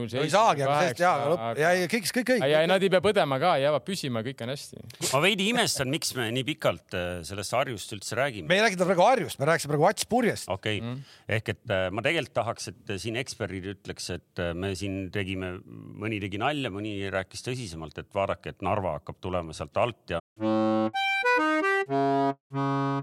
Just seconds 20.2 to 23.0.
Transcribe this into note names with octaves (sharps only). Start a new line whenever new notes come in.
A2
G5
B4
D#4
G4
C#3
C#3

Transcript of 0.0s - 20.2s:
null no ei seitse. saagi, aga sellest jaa, aga lõpp ja ei kõik, kõik, kõik. ja, nad ei pea põdema ka, jäävad püsima, kõik on hästi. ma veidi imestan, miks me nii pikalt äh, sellest Harjust üldse räägime me ei räägi praegu Harjust, me rääkisime praegu Ats Purjest. okei okay., ehk et äh, ma tegelikult tahaks, et siin eksperdid ütleks, et äh, me siin tegime, mõni tegi nalja, mõni rääkis tõsisemalt, et vaadake, et Narva hakkab tulema sealt alt ja